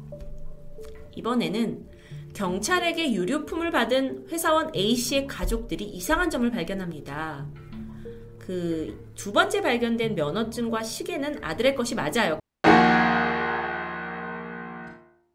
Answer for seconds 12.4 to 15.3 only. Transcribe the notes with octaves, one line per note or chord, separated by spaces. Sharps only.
A#1 D#2 D#3 F#4 G#4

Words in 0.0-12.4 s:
이번에는 경찰에게 유류품을 받은 회사원 A씨의 가족들이 이상한 점을 발견합니다. 그 두 번째 발견된 면허증과 시계는 아들의 것이 맞아요.